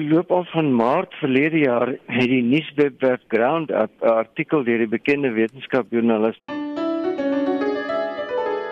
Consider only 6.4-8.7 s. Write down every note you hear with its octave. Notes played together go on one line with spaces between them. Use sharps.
D4
E4
F#4
C#4
D4
F#4
G#4
D5
E5
D5
B4
A4
G#4